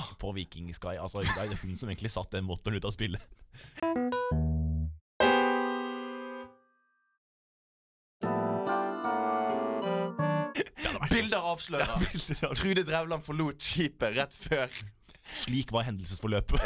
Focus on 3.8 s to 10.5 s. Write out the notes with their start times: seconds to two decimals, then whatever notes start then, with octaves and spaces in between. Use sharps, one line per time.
3.83 E4
3.96 B3
4.12 B4
4.31 D#2
5.20 B3 G4 G#4 C5
8.23 A2 F3 G3 A#3 B3 A4 E5
8.67 D4 E4 F4 G5
9.04 A2 A#3 F#5
9.50 C4 G4 G#4
9.82 F3 G3 B5
10.19 D#3 F#3 D4 C#5